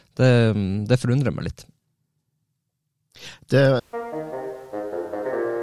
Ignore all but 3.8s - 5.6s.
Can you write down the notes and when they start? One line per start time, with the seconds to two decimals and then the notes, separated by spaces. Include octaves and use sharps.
3.93 A#3
4.12 D#3
4.32 C3
4.73 G#2
4.92 F2
5.13 G#2
5.25 C3
5.33 A#2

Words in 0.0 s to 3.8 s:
det, det, forundrer meg litt. Det,